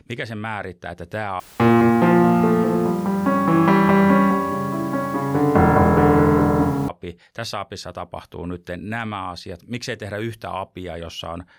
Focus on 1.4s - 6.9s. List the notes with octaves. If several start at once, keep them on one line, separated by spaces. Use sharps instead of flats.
A#2
A#2
F3
A#2
A3
F3
G3
G3
C#4
E3
G3
G3
C#4
G3
C#3
E4
C#4
C#3
D3
E1
E1
D3
D3
D3
C#3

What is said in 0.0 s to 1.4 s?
mikä se määrittää, että tämä